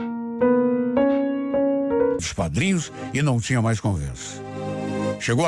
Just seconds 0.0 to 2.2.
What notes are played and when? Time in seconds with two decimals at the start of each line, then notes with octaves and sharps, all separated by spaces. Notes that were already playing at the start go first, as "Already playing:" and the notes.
Already playing: A#3 A#4
0.41 B3 B4
0.97 C#4 C#5
1.54 C#4 C#5
1.90 A#4
2.00 B4